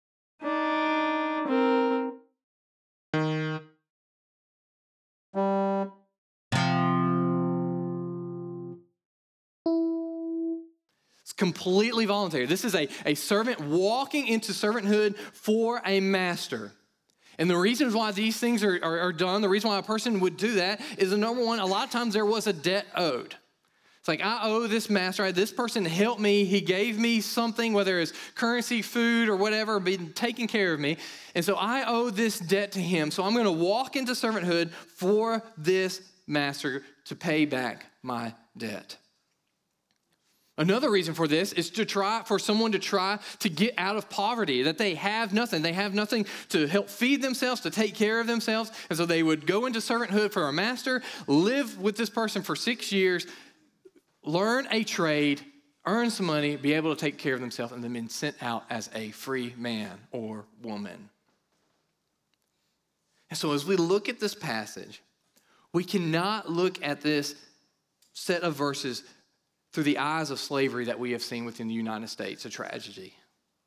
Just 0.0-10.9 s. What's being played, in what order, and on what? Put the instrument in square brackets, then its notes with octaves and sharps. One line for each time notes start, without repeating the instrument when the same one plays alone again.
[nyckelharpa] D4 D#4
C4 A#4
[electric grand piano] D#3
[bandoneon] G3
[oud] C3 F3
[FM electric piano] E4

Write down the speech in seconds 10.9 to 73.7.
It's completely voluntary. This is a, a servant walking into servanthood for a master. And the reasons why these things are, are, are done, the reason why a person would do that is the number one, a lot of times there was a debt owed. It's like, I owe this master, this person helped me. He gave me something, whether it's currency, food, or whatever, been taking care of me. And so I owe this debt to him. So I'm going to walk into servanthood for this master to pay back my debt. Another reason for this is to try for someone to try to get out of poverty, that they have nothing. They have nothing to help feed themselves, to take care of themselves. And so they would go into servanthood for a master, live with this person for six years, learn a trade, earn some money, be able to take care of themselves, and then be sent out as a free man or woman. And so, as we look at this passage, we cannot look at this set of verses through the eyes of slavery that we have seen within the United States, a tragedy.